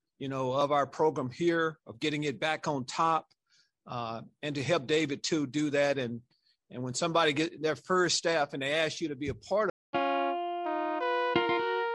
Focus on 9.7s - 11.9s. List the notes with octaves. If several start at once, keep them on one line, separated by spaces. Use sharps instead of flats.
C#4 F4
D#4
B4
F4 A#4
F4
F#4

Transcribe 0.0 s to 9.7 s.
you know, of our program here, of getting it back on top, uh, and to help David too do that and and when somebody get their first staff and they ask you to be a part